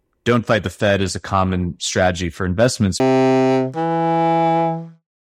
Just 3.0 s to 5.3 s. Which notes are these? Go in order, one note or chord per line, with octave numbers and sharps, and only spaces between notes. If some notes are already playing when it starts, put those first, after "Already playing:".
Already playing: C3
E3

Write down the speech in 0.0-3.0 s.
don't fight the Fed is a common strategy for investments.